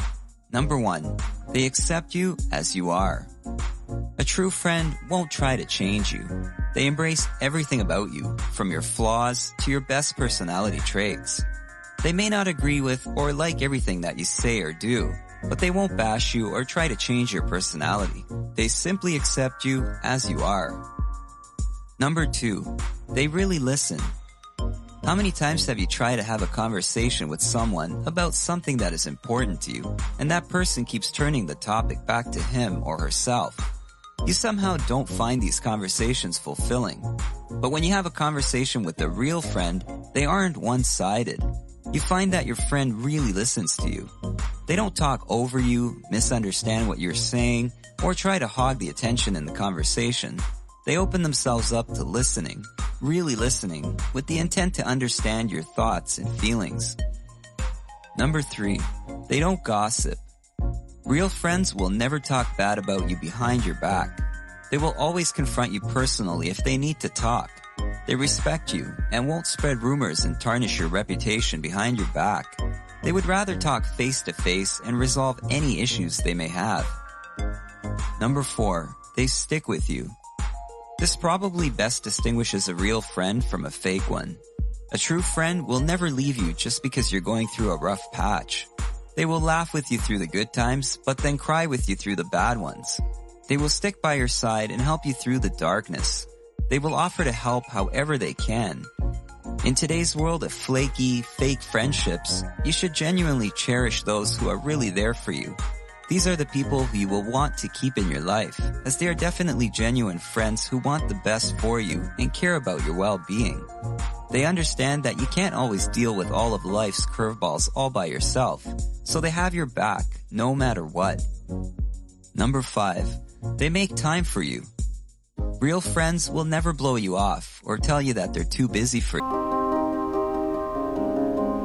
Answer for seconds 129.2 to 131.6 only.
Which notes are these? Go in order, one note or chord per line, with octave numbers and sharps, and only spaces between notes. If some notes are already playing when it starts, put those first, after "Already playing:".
Already playing: C4
D#4 G4
C4
D#4 G4
C4
D#4 G4
C4
D#4 G4
C#3
G#3 C4 D#4
C#3
G#3 C4 D#4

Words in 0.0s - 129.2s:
Number one, they accept you as you are. A true friend won't try to change you. They embrace everything about you, from your flaws to your best personality traits. They may not agree with or like everything that you say or do, but they won't bash you or try to change your personality. They simply accept you as you are. Number two, they really listen. How many times have you tried to have a conversation with someone about something that is important to you, and that person keeps turning the topic back to him or herself? You somehow don't find these conversations fulfilling. But when you have a conversation with a real friend, they aren't one-sided. You find that your friend really listens to you. They don't talk over you, misunderstand what you're saying, or try to hog the attention in the conversation. They open themselves up to listening, really listening, with the intent to understand your thoughts and feelings. Number three, they don't gossip. Real friends will never talk bad about you behind your back. They will always confront you personally if they need to talk. They respect you and won't spread rumors and tarnish your reputation behind your back. They would rather talk face to face and resolve any issues they may have. Number four, they stick with you. This probably best distinguishes a real friend from a fake one. A true friend will never leave you just because you're going through a rough patch. They will laugh with you through the good times, but then cry with you through the bad ones. They will stick by your side and help you through the darkness. They will offer to help however they can. In today's world of flaky, fake friendships, you should genuinely cherish those who are really there for you. These are the people who you will want to keep in your life, as they are definitely genuine friends who want the best for you and care about your well-being. They understand that you can't always deal with all of life's curveballs all by yourself, so they have your back no matter what. Number five, they make time for you. Real friends will never blow you off or tell you that they're too busy for